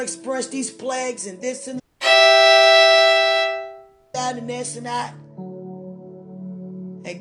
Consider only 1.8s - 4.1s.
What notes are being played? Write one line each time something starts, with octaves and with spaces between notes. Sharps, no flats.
G4 E5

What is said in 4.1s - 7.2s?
that and this and that. And